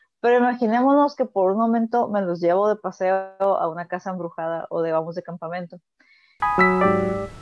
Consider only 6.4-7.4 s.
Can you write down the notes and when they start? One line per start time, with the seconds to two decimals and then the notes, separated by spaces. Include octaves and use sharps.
6.42 G#5 B5 D#6
6.58 F#3 E6 B6
6.81 G#2 G4 D5